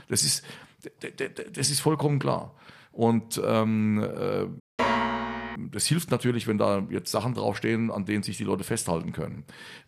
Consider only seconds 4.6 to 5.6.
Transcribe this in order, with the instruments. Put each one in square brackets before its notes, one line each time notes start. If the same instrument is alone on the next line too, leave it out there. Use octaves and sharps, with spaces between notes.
[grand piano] B1 A3 A#3 C#5 A#5 B5